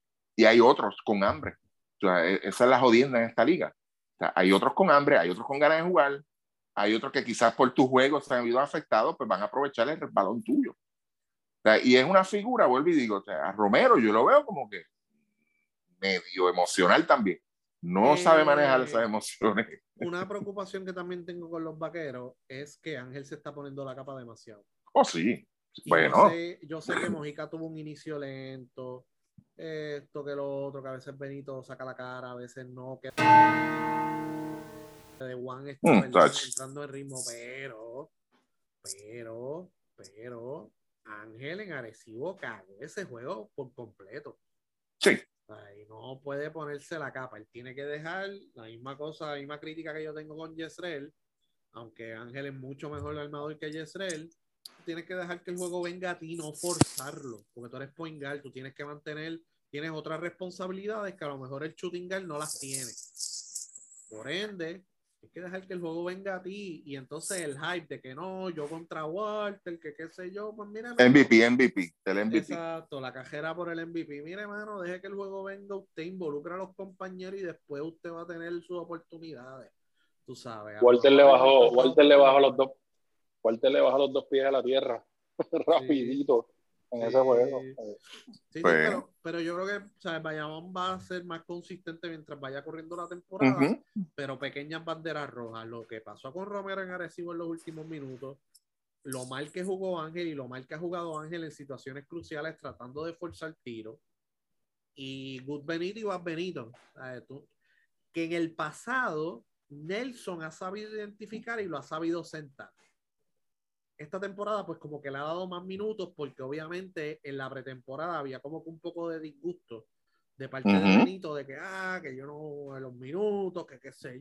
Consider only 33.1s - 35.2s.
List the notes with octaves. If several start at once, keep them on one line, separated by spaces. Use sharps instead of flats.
A#2 D#3 A3 D#4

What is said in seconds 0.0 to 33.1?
Y hay otros con hambre. O sea, e- esa es la jodienda en esta liga. O sea, hay otros con hambre, hay otros con ganas de jugar, hay otros que quizás por tus juegos se han visto afectados, pues van a aprovechar el balón tuyo. O sea, y es una figura, vuelvo y digo, o sea, a Romero yo lo veo como que medio emocional también. No Eh, sabe manejar esas emociones. Una preocupación que también tengo con los vaqueros es que Ángel se está poniendo la capa demasiado. Oh, sí. Y Bueno, Yo sé, yo sé que Mojica tuvo un inicio lento, esto que lo otro, que a veces Benito saca la cara, a veces no, que